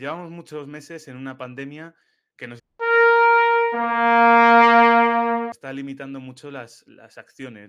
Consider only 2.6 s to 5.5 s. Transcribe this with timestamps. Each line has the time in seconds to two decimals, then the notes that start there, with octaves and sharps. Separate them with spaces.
2.82 A#4
3.74 A#3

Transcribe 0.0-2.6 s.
llevamos muchos meses en una pandemia que nos